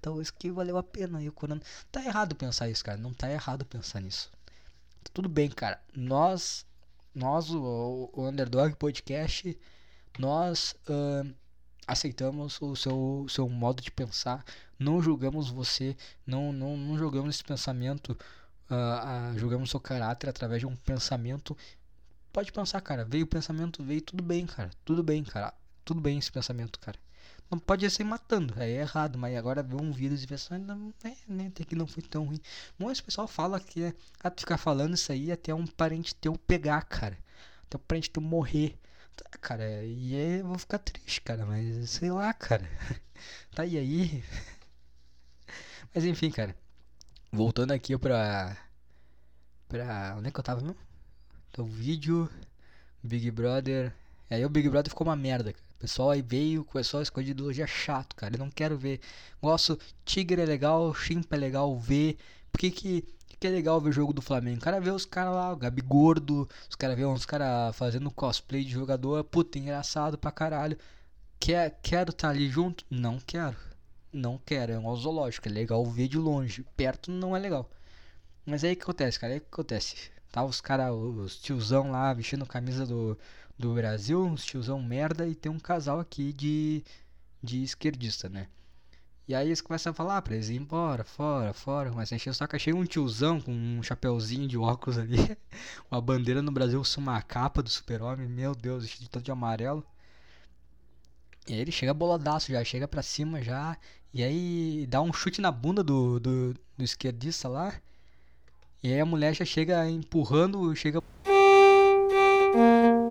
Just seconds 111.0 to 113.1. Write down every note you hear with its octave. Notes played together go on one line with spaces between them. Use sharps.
G4
G4
A#3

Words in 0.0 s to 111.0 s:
talvez que valeu a pena aí o. Tá errado pensar isso, cara. Não tá errado pensar nisso. Tudo bem, cara. Nós, nós, o, o Underdog Podcast, nós uh, aceitamos o seu, seu modo de pensar. Não julgamos você, não, não, não julgamos esse pensamento uh, uh, julgamos seu caráter através de um pensamento. Pode pensar, cara. Veio o pensamento, veio tudo bem, cara. Tudo bem, cara. Tudo bem esse pensamento, cara. Não pode ser matando, aí é errado, mas agora ver um vírus e ver só, não, é, né, até que não foi tão ruim. Mas o pessoal fala que é, ah, ficar falando isso aí até um parente teu pegar, cara. Até um parente teu morrer. Tá, cara, e aí eu vou ficar triste, cara, mas sei lá, cara. tá e aí? mas enfim, cara. Voltando aqui pra. Pra. Onde é que eu tava mesmo? Então, vídeo. Big Brother. Aí o Big Brother ficou uma merda, cara. O pessoal aí veio, começou a escolher ideologia chato, cara. Eu não quero ver. Gosto. Tigre é legal, Chimpa é legal ver. Por que que, que é legal ver jogo do Flamengo? O cara vê os caras lá, o Gabi Gordo. Os caras vê uns caras fazendo cosplay de jogador. Puta, engraçado pra caralho. Quer, quero estar tá ali junto? Não quero não quero, é um zoológico, é legal ver de longe, perto não é legal. Mas aí que acontece, cara? Aí que acontece? Tá os caras, os tiozão lá vestindo camisa do, do Brasil, uns tiozão merda, e tem um casal aqui de, de esquerdista, né? E aí eles começam a falar pra eles embora, fora, fora, mas encher o saco. Achei um tiozão com um chapeuzinho de óculos ali, uma bandeira no Brasil, uma capa do super-homem, meu Deus, de todo de amarelo. E aí ele chega boladaço já, chega pra cima já. E aí dá um chute na bunda do, do, do esquerdista lá. E aí a mulher já chega empurrando, chega